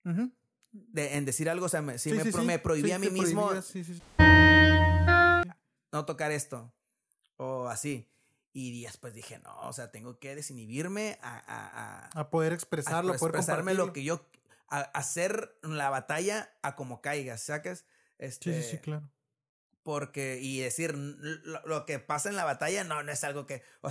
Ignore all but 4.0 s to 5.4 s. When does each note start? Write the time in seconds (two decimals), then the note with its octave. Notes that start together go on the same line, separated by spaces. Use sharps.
4.19 F2 E3 D4 D#4
5.07 F4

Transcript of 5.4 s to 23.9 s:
no tocar esto o así. Y después dije, no, o sea, tengo que desinhibirme a... A, a, poder expresarlo, a poder expresarme lo que yo... A, hacer la batalla a como caiga, ¿sacas? Este, sí, sí, sí, claro. Porque, y decir, lo, que pasa en la batalla no, no es algo que, o